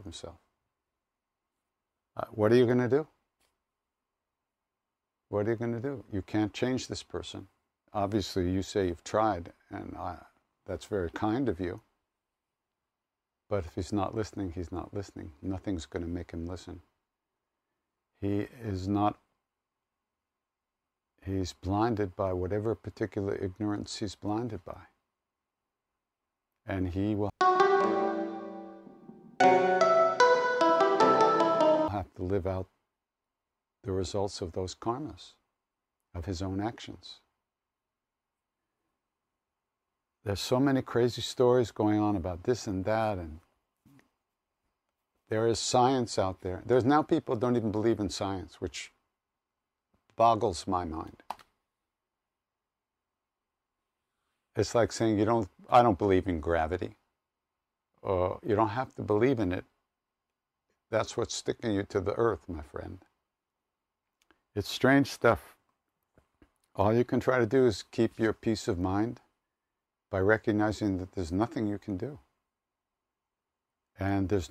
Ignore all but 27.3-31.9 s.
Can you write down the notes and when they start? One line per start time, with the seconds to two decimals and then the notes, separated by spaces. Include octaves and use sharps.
27.41 F#4
27.60 G4
27.80 A2 G3
29.40 C3 F#3 F#5
29.81 E5
30.20 B4
30.61 E4
30.80 G4
31.00 C3 E3 G3 A4
31.21 A4
31.40 E4
31.61 D#4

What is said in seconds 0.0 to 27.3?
himself. Uh, what are you going to do? What are you going to do? You can't change this person. Obviously, you say you've tried, and I, that's very kind of you. But if he's not listening, he's not listening. Nothing's going to make him listen. He is not, he's blinded by whatever particular ignorance he's blinded by. And he will